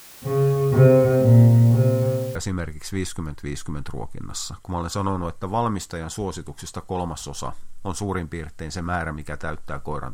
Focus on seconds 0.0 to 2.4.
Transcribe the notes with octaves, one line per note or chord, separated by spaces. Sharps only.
C#3
C3
A#2
C3